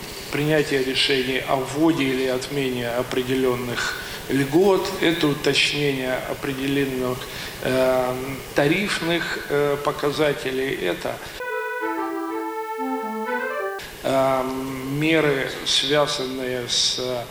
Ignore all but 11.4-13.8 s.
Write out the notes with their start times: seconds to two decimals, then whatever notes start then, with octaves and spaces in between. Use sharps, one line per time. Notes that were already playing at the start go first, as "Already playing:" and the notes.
Already playing: B4
11.49 A4
11.81 E4 A4
11.97 G4
12.13 G4
12.29 A4
12.78 C4
13.02 A3
13.26 B3 B4
13.38 A4 C5
13.50 D5
13.58 G4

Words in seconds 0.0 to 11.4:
принятие решений о вводе или отмене определенных льгот, это уточнение определенных э, тарифных э, показателей, это